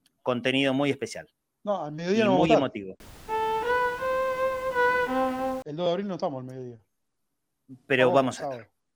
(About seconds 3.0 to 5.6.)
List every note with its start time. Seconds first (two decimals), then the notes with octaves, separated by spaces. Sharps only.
3.29 A4
3.65 B4
4.02 C5
4.73 B4
5.10 C4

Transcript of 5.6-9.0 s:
El 2 de abril no estamos al mediodía. Pero vamos, a estar.